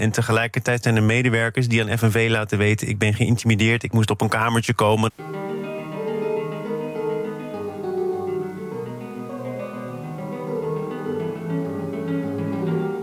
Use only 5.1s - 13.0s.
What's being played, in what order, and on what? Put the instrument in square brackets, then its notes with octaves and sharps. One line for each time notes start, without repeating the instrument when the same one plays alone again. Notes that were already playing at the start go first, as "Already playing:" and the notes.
[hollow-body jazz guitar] D#3 [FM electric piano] G4
[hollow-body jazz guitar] G3
A#3
D#4
D#3
G3
[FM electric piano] A4
[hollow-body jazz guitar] A#3 [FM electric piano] G#4
[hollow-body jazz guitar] D#4 [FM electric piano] A4
[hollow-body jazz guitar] D#3
G#3
[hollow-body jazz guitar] B3 [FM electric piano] A#4
[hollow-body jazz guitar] D#4
[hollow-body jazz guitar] D#3 [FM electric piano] A4
[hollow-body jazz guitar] G#3
B3
D#4
[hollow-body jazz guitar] G2 [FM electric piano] G#4
[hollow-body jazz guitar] D#3 [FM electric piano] G4
[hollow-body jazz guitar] F#3 [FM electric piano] F#4
[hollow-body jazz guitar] A3 [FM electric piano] G4
[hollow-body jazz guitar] G2 [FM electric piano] F#4
[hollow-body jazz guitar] D#3
F#3
A3
[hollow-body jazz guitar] B2 [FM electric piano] A#4
[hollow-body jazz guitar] G#3
B3
B2
[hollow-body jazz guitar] B2 [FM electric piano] C#5
[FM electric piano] C5
[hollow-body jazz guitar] G#3
[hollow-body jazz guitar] B3 [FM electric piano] D5
[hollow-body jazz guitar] B2
D#2
D#3
[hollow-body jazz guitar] G3 [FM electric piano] C#5
[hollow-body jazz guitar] B3 [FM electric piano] B4
[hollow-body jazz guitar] D#2 [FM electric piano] A#4
[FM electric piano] A4
[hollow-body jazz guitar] D#3 [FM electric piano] A#4
[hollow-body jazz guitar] G3
B3
[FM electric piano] G#4
[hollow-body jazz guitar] G2 [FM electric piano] A4
[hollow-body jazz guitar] E3
A3
C#4
[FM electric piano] G4
[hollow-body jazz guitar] G2 [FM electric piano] G#4
[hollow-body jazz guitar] E3
A3
C#4
[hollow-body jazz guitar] G#2 [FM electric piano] G#4
[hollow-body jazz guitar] E3
[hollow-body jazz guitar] G3 [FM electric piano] G4
[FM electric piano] F#4
[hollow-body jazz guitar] A#3 [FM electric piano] G4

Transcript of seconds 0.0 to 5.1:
en tegelijkertijd zijn er medewerkers die aan FNV laten weten... ik ben geïntimideerd, ik moest op een kamertje komen...